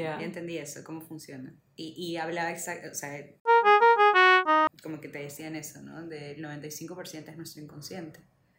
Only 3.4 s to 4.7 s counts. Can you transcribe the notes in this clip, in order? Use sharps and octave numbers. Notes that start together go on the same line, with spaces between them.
A#4
G#4
A#4
G#4
F#4
D#4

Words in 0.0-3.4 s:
Ya. Yo entendí eso, cómo funciona. Y, y hablaba exacto, o sea,